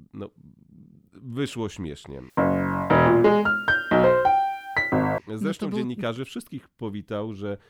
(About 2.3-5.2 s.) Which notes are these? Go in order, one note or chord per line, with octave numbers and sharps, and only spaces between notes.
F#1
E1
A#2
G#3
F6
G6
B1
C5
G5
B6
G#1